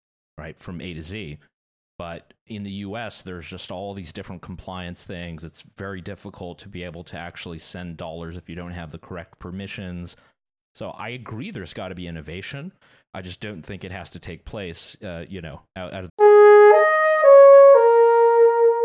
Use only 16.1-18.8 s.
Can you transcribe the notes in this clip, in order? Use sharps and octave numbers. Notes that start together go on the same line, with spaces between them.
G#4
D#5
C#5
A#4